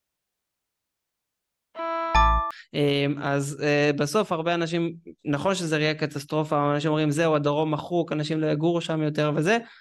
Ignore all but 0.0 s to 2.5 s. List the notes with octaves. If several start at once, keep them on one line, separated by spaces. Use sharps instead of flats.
E4
A1 A5 D6 A6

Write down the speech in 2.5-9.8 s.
אמ, אז אה, בסוף הרבה אנשים נכון שזה יהיה קטסטרופה אנשים אומרים זהו הדרום מחוק אנשים לא יגורו שם יותר וזה